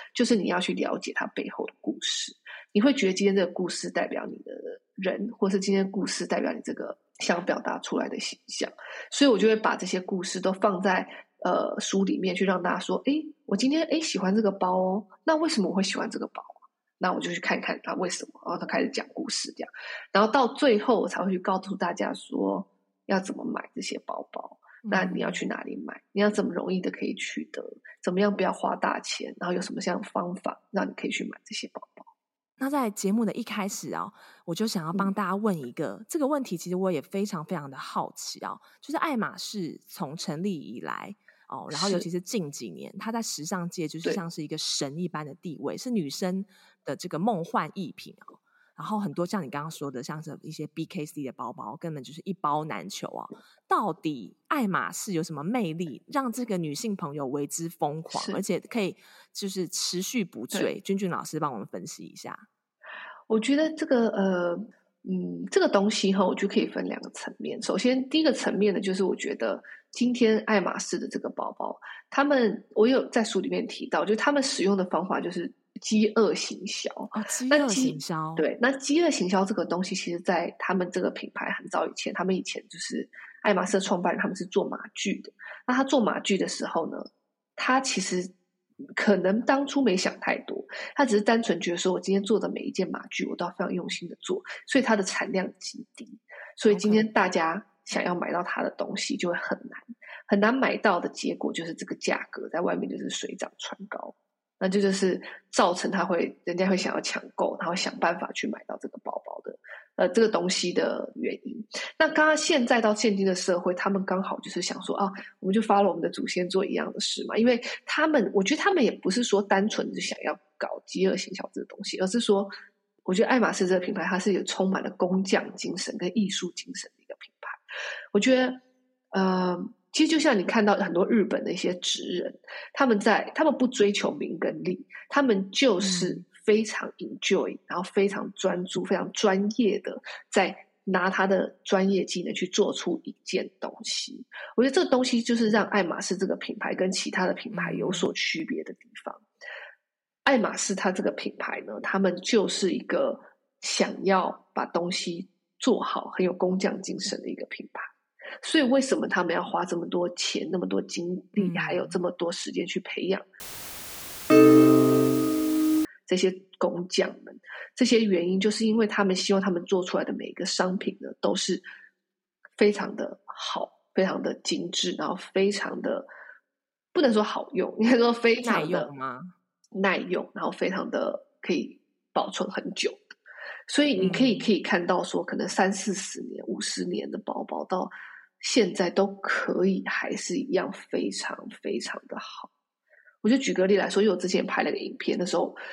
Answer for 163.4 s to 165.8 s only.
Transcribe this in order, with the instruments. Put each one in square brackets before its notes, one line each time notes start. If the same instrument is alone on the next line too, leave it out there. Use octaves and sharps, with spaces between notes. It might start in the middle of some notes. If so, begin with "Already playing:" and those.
[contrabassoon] C3 [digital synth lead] D#4 [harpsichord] A4